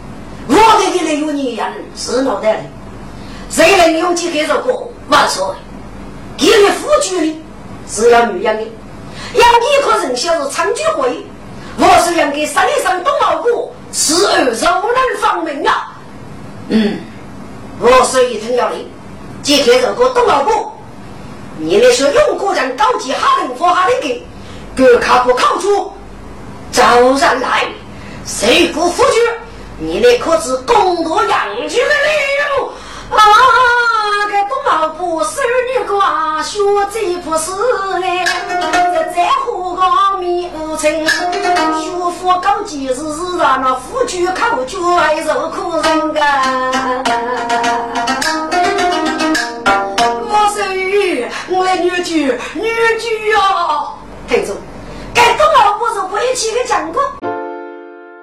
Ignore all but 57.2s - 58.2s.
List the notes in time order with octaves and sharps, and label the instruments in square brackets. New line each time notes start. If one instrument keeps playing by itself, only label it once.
[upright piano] D4 F4 A4 C5